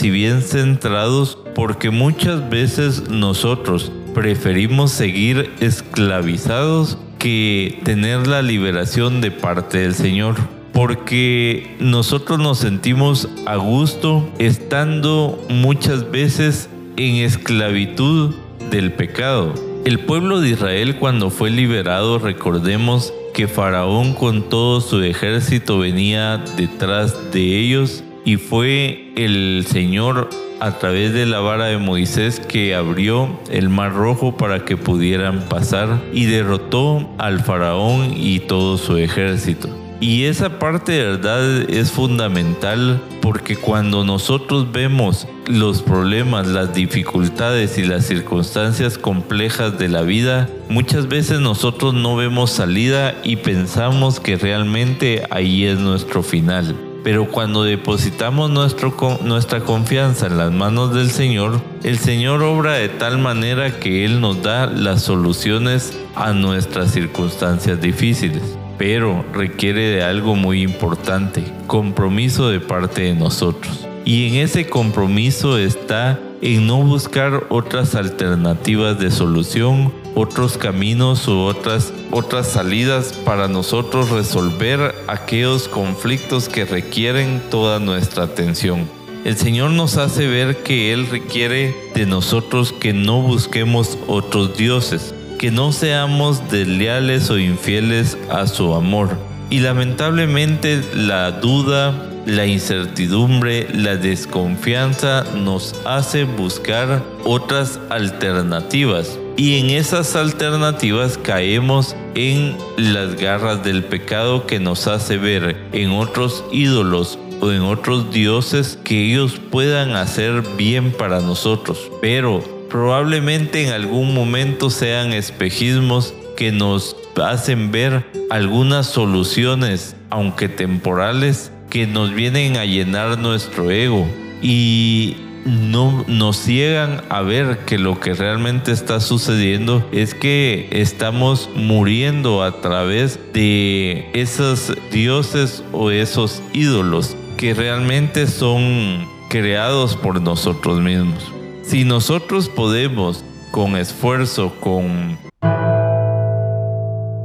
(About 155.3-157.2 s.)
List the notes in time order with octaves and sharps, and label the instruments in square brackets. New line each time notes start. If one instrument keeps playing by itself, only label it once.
[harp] A2 E3 G4 B4